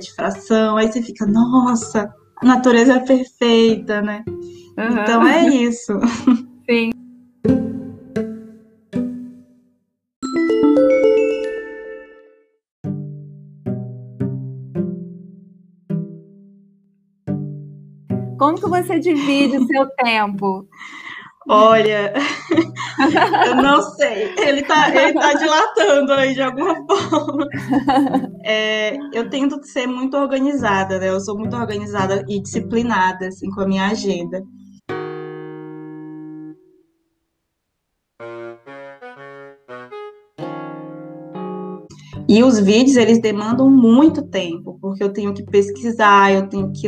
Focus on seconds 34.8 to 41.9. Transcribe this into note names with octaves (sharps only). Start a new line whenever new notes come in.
D#3 F#4 G#4
A#2
C#3
B3
C#3
B2
G#4
D#3 F3 C#4
F#3 G#4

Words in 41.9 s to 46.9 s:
E os vídeos, eles demandam muito tempo, porque eu tenho que pesquisar, eu tenho que